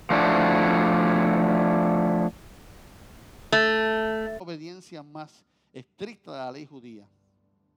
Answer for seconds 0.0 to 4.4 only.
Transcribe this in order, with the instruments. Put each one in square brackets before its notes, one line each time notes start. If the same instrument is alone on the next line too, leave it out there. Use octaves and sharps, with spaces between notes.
[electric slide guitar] F3 A3 D4 E4 F#4
[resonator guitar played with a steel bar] A3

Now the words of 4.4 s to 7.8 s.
obediencia más estricta de la ley judía.